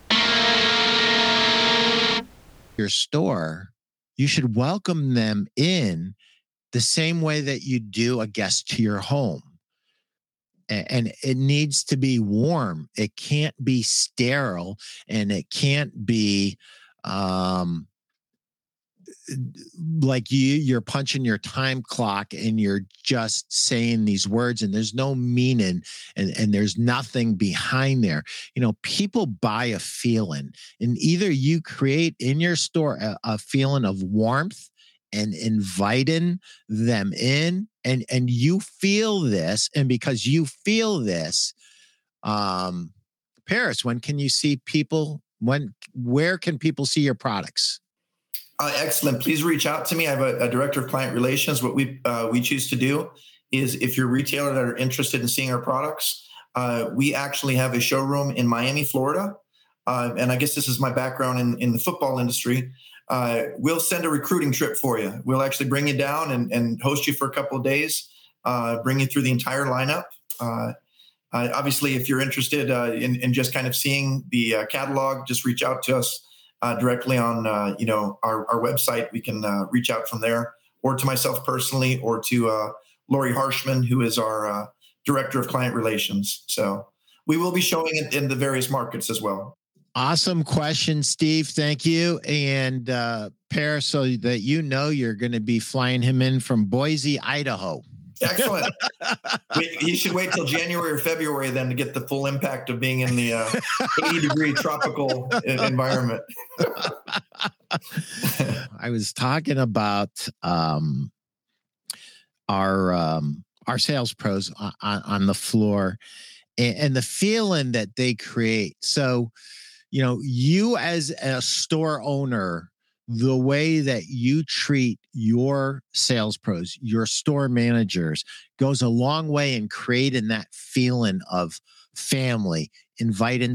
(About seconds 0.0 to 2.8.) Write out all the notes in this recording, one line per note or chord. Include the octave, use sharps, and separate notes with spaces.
A3 A#3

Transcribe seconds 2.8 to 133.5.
your store you should welcome them in the same way that you do a guest to your home and it needs to be warm. It can't be sterile and it can't be um, like you you're punching your time clock and you're just saying these words and there's no meaning and, and there's nothing behind there you know people buy a feeling and either you create in your store a, a feeling of warmth and inviting them in and and you feel this and because you feel this um paris when can you see people when where can people see your products? Uh, excellent. Please reach out to me. I have a, a director of client relations. What we uh, we choose to do is if you're retailer that are interested in seeing our products uh, we actually have a showroom in miami florida. Uh, and i guess this is my background in, in the football industry uh, we'll send a recruiting trip for you. We'll actually bring you down and, and host you for a couple of days, uh, bring you through the entire lineup. Uh, uh obviously, if you're interested uh, in, in, just kind of seeing the uh, catalog, just reach out to us directly on you know our, our website. We can reach out from there, or to myself personally, or to Lori Harshman, who is our director of client relations. So we will be showing it in the various markets as well. Awesome question, Steve. Thank you. And uh, Paris, so that you know you're going to be flying him in from Boise, Idaho. Excellent. you should wait till January or February then to get the full impact of being in the uh, 80 degree tropical environment. I was talking about um, our um, our sales pros on, on the floor and, and the feeling that they create. So you know, you as a store owner, the way that you treat your sales pros, your store managers goes a long way in creating that feeling of family, inviting